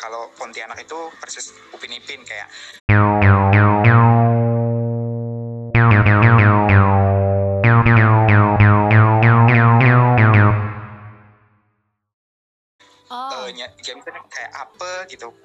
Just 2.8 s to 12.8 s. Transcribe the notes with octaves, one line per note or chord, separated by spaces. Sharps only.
G#2
G2
G#2
A#2
A#2
G#2
G#2
A#2
G#2
G2
A#2
A#2
A2
G#2
G#2
A2
A#2
B2
A#2
C3
B2
A2
G#2